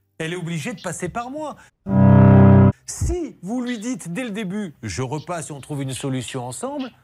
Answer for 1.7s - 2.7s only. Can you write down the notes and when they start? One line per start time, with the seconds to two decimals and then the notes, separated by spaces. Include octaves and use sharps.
1.90 G2 C3